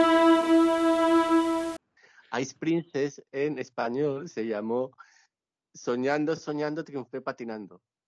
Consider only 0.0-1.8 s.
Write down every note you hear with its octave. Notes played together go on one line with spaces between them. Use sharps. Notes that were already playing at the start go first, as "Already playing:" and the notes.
Already playing: E4
E4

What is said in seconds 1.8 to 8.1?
Ice Princess en español se llamó Soñando, soñando, triunfé patinando.